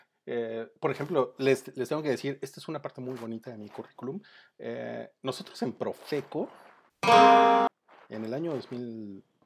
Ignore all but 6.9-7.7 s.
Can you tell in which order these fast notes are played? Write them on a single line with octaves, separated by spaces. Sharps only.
G3 A#3 G#3 C4